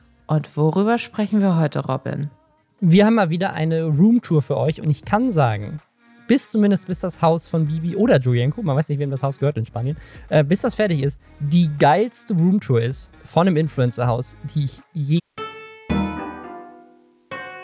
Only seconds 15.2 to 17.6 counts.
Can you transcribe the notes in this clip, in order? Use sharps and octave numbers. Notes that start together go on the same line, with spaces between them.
A4
D#2 D#3 G3 D#4 F4 A4 B4
B3 D4 G4
F4
F#4 C5